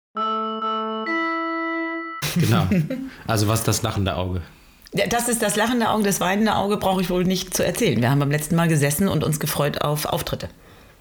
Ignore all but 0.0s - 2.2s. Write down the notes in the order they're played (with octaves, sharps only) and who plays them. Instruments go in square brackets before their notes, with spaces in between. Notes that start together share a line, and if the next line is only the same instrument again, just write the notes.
[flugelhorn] A3 [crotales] E6
[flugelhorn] A3 [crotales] E6
[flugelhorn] E4 [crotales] B6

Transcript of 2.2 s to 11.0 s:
Genau. Also was ist das lachende Auge? Das ist das lachende Auge, das weinende Auge brauche ich wohl nicht zu erzählen. Wir haben beim letzten Mal gesessen und uns gefreut auf Auftritte.